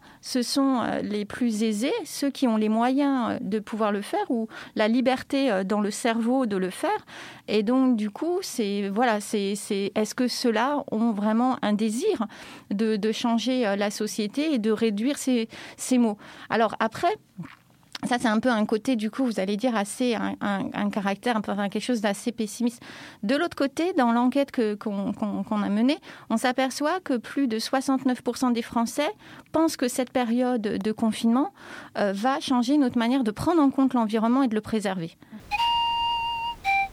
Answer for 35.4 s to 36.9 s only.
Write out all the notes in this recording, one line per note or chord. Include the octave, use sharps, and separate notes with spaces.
G#5
A#5
G5